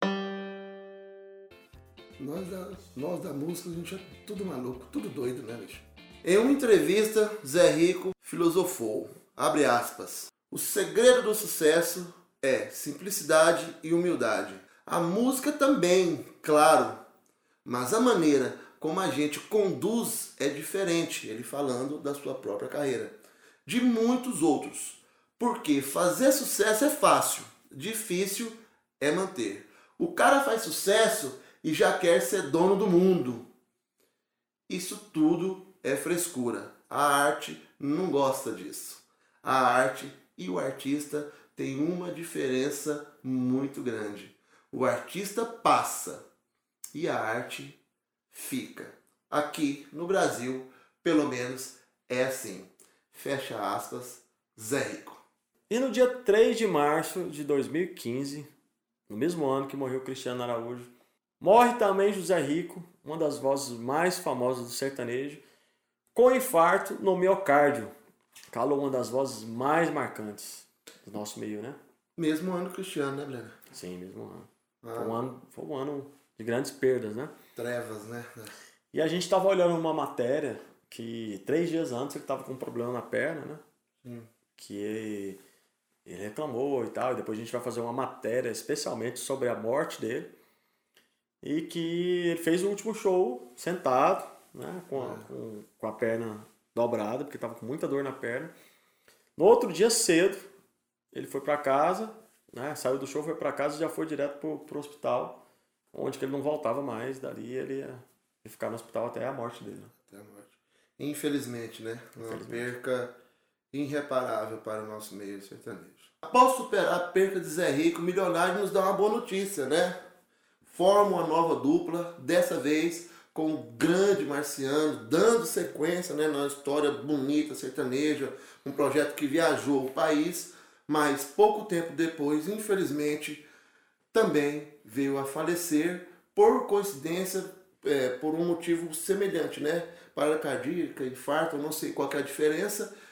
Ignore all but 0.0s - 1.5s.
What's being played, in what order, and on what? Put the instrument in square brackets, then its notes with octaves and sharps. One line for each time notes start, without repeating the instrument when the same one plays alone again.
[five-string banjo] G3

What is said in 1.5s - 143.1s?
Nós da, nós da música, a gente é tudo maluco, tudo doido, né, bicho? Em uma entrevista, Zé Rico filosofou, abre aspas, o segredo do sucesso é simplicidade e humildade. A música também, claro, mas a maneira como a gente conduz é diferente, ele falando da sua própria carreira, de muitos outros. Porque fazer sucesso é fácil, difícil é manter. O cara faz sucesso e já quer ser dono do mundo. Isso tudo é frescura. A arte não gosta disso. A arte e o artista têm uma diferença muito grande. O artista passa e a arte fica. Aqui no Brasil, pelo menos, é assim. Fecha aspas, Zé Rico. E no dia 3 de março de 2015, no mesmo ano que morreu Cristiano Araújo, morre também José Rico, uma das vozes mais famosas do sertanejo, com infarto no miocárdio. Calou uma das vozes mais marcantes do nosso meio, né? Mesmo ano Cristiano, né, Breno? Sim, mesmo ano. Ah. Foi, um ano foi um ano de grandes perdas, né? Trevas, né? E a gente estava olhando uma matéria que três dias antes ele estava com um problema na perna, né? Sim. Que ele, ele reclamou e tal. E depois a gente vai fazer uma matéria especialmente sobre a morte dele. E que ele fez o último show sentado, né? Com a, é. com, com a perna dobrada, porque estava com muita dor na perna. No outro dia cedo, ele foi para casa, né? Saiu do show, foi para casa e já foi direto pro, pro hospital, onde que ele não voltava mais. Dali ele ia, ia ficar no hospital até a morte dele. Né? Até a morte. Infelizmente, né? Uma perca irreparável para o nosso meio sertanejo. Após superar a perca de Zé Rico, o Milionário nos dá uma boa notícia, né? Forma uma nova dupla, dessa vez com o grande Marciano, dando sequência né, na história bonita sertaneja, um projeto que viajou o país, mas pouco tempo depois, infelizmente, também veio a falecer por coincidência, é, por um motivo semelhante, né? Parada cardíaca, infarto, não sei qual é a diferença,